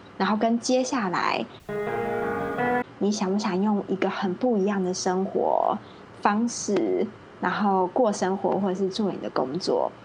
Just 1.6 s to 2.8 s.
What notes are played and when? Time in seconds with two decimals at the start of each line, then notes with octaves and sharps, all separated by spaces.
1.69 G#3
1.87 A#2 A#3
2.05 G#3
2.22 F#2
2.40 G#3
2.58 A#2 B3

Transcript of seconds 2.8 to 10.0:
你想不想用一个很不一样的生活方式？然后过生活，或者是做你的工作，